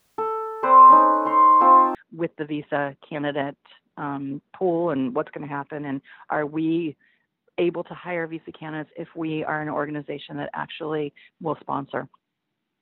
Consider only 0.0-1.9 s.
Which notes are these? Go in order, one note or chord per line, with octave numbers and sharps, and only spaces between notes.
A4
C4 B4 C5 D5
C#4 D#4
C#5 A#5 C6
C4 F4 A5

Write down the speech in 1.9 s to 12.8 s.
with the visa candidate um, pool and what's going to happen, and are we able to hire visa candidates if we are an organization that actually will sponsor.